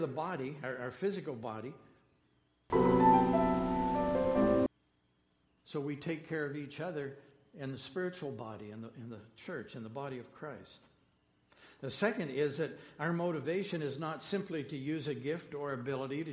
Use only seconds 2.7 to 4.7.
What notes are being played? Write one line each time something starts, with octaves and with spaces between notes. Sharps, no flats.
C3 F#3 B3 B5
B5
A5
G5
E5
D5
C5
A2 G3 C4 D5